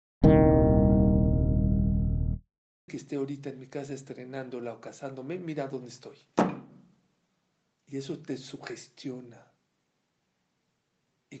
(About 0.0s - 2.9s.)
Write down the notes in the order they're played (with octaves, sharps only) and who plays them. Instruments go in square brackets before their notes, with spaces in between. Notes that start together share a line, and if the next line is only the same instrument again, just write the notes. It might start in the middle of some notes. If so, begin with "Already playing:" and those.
[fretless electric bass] D#1 C2 D#3